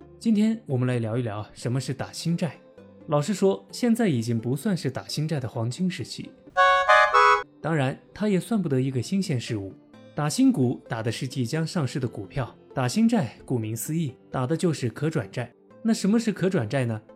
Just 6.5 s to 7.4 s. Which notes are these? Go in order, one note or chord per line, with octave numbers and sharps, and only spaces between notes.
C#5 F#5
D5 D#5 F#5 G#5 C6 D6
G#4 B4 C#6 E6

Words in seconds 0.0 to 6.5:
今天我们来聊一聊什么是打新债。老实说，现在已经不算是打新债的黄金时期，